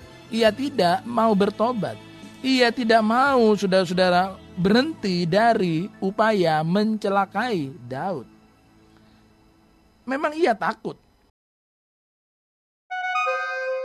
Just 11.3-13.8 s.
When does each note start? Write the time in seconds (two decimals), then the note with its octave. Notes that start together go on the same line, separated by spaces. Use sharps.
12.91 F#5
13.03 F#5
13.15 D#6
13.27 C5